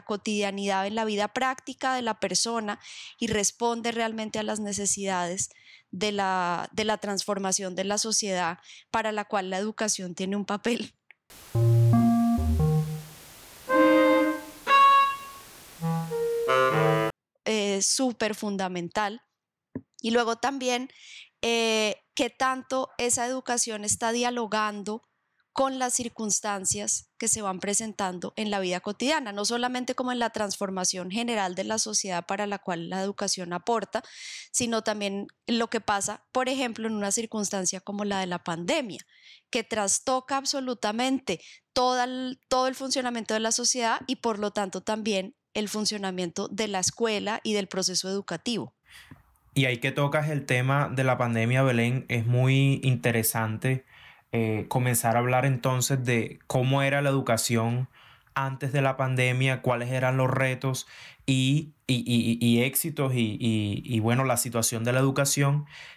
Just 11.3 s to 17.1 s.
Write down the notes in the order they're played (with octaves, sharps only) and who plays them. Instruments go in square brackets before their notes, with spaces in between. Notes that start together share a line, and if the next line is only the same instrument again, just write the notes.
[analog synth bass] A#2
A#3
D#2
D#3
[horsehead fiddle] D4 D#4 [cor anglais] C5
[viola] C#5
[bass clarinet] E3
A#4
[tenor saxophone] C3
[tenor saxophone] A2 [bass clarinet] D#3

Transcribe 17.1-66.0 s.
eh, súper fundamental. Y luego también eh, qué tanto esa educación está dialogando con las circunstancias que se van presentando en la vida cotidiana, no solamente como en la transformación general de la sociedad para la cual la educación aporta, sino también lo que pasa, por ejemplo, en una circunstancia como la de la pandemia, que trastoca absolutamente todo el, funcionamiento de la sociedad y por lo tanto también el funcionamiento de la escuela y del proceso educativo. Y ahí que tocas el tema de la pandemia, Belén, es muy interesante eh, comenzar a hablar entonces de cómo era la educación antes de la pandemia, cuáles eran los retos y, éxitos y, bueno, la situación de la educación